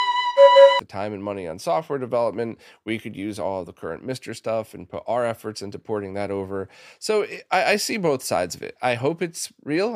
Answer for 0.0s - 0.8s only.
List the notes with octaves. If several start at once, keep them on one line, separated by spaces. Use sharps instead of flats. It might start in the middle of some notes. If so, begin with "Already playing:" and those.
Already playing: B5
C#5 B5
C#5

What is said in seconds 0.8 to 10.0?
the time and money on software development. We could use all the current MiSTer stuff and put our efforts into porting that over. So I, I, see both sides of it. I hope it's real.